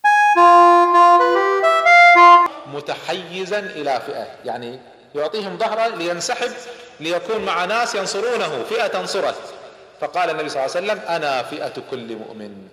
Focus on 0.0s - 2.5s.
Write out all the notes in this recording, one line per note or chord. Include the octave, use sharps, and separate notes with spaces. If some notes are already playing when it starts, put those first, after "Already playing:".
G#5
F4
F4
B4
G4
E5
F5
F4